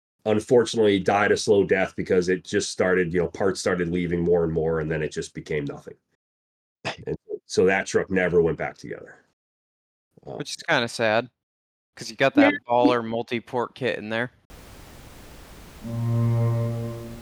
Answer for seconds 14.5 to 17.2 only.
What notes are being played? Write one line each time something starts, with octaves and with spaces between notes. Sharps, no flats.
A#2